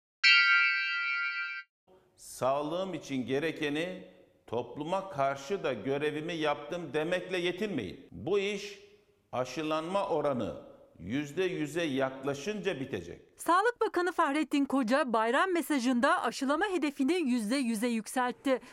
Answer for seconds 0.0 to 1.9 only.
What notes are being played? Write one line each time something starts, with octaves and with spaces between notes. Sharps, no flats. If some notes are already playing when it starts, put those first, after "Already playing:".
F6 G6 B6 C#7 D7 E7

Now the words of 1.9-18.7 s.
sağlığım için gerekeni topluma karşı da görevimi yaptım demekle yetinmeyin. Bu iş aşılanma oranı yüzde yüze yaklaşınca bitecek. Sağlık Bakanı Fahrettin Koca bayram mesajında aşılama hedefini %100'e yükseltti.